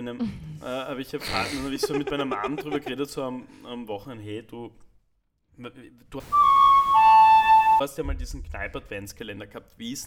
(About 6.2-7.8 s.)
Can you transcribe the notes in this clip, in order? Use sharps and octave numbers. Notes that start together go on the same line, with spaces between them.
D6
C#6
A5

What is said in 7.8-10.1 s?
hast ja mal diesen Kneipp-Adventskalender gehabt, wie ist